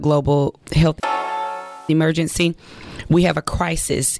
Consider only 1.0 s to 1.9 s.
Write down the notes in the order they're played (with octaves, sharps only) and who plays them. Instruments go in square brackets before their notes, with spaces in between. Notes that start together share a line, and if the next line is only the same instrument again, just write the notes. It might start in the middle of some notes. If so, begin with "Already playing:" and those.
[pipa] F#3 C#4 A4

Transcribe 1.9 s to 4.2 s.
emergency, we have a crisis